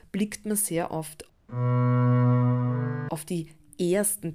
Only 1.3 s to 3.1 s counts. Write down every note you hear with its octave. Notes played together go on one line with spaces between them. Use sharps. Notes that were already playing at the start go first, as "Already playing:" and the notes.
B2
D3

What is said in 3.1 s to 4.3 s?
auf die ersten